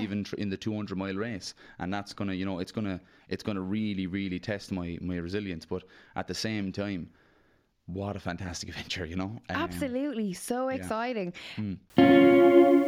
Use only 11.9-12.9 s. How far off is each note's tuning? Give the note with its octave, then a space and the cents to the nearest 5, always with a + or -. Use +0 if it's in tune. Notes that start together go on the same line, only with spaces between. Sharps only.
C#4 +0 F4 +0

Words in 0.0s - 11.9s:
even tr- in the 200 mile race, and that's gonna you know it's gonna it's gonna really really test my my resilience. But at the same time, what a fantastic adventure, you know. Um, Absolutely, so exciting. Hmm.